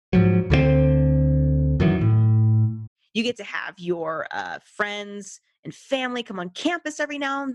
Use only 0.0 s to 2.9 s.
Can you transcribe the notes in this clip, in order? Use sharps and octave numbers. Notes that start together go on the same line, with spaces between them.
G#2 F3 F#3
D2 D3 E3 C4
F#2 D#3 E3 F#3
A2